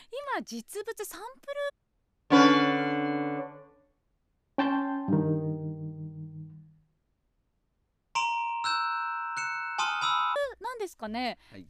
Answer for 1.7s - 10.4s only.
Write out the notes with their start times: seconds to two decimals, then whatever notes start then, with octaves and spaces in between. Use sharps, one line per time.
2.30 D3 C#4 B4
4.58 C#4 G5 A5 C6 G6
5.08 G2 D#3
8.15 A#5 C6 D7 E7 F7
8.64 E6 F#6 G6 E7
9.37 F#6 C#7 E7
9.78 G#5 A5 C6 D#6 F6 D#7
10.01 G#5 B5 D#6 E6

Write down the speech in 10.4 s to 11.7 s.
ルなんですかねはい。